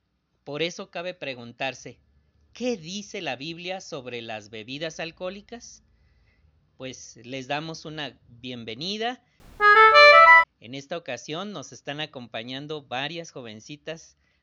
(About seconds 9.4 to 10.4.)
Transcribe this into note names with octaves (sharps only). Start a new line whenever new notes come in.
G#4
A4
D5
E5
B5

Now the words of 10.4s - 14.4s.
En esta ocasión nos están acompañando varias jovencitas